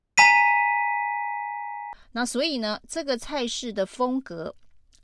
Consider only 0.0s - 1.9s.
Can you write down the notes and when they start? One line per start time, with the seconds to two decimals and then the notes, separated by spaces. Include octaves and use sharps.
0.18 G#5 A#5 B6 D#7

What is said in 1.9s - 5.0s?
那所以呢，这个菜式的风格。